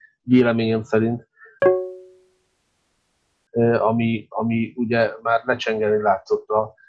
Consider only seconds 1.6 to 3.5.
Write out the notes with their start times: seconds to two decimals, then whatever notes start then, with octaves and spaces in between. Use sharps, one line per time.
1.62 F#4 C#5